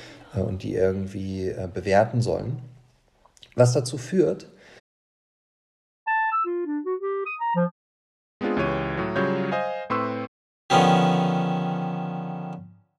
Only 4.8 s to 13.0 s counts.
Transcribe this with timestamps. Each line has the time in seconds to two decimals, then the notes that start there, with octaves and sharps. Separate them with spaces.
6.07 A5
6.32 E6
6.46 F4
6.66 D4
6.85 F#4
7.00 G4
7.26 D#6
7.40 A#5
7.55 F3
8.41 G#3 B3 C4 D4 F4 G#4
8.57 C#2 E3 G4 C#5 D#7
8.97 A2 F#3
9.16 C#3 F#3 G3 F4 C#5 G6
9.52 C5 D#5 F5 G#5
9.90 A2 C4 B4 C6 C#6 E6
10.70 D3 D#3 F3 B3 C#4 G4